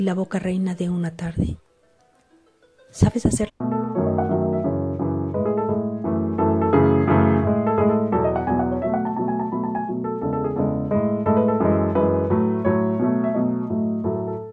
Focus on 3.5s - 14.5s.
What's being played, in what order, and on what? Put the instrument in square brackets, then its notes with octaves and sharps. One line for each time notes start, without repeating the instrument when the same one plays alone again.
[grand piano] B2 A3
A4
A4
F#2 D#3 F#3 A3 C#5
D#5
F#5
F#2 D#3 F#3 A3 E5
E5
E5
F#2 C#3 E3 C#5
F#2 C#3 E3
A2 G#3 B4
G#4
A4
A2 G#3 G#4
F#2 E3 A3
F#2 E3 A3 A4
A4
F#2 C#3 E3 A3 G#4
F#2 C#3 E3 A3
A2 G#3
A4
A2 G#3 G#4
A4
E2 B2 F#3 A4
D#5
F#5
E2 B2 F#3 G#5
F#5
C#5
B2 F#3 A3 E5
F#5
A5
B2 F#3 A3 A5
G#5
A5
B2 F#3 A3 B5
A5
G#5
B2 F#3 A3
A4
E2 C#3 G#3 A4
A4
G#4
E2 C#3 G#3 A4
A2 G#3
A2 G#3 A4
B4
A4
F#2 E3 G#3
F#2 E3 G#3 B4
A2 F#3 A3
A2 F#3 A3 C#5
B2 F#3 A3
E5
B2 F#3 A3 D#5
A2 F#3 A3
A2 F#3 A3 A4
A4
A4